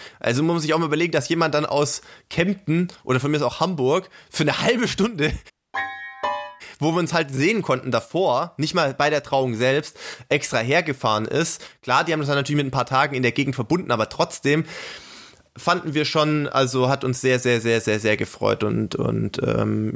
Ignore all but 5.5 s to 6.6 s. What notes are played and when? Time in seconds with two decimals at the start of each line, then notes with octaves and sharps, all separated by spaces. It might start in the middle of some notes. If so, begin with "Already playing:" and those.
5.74 G5 C6 G#6 A#6 C#7
6.23 D5 G#5 B5 C6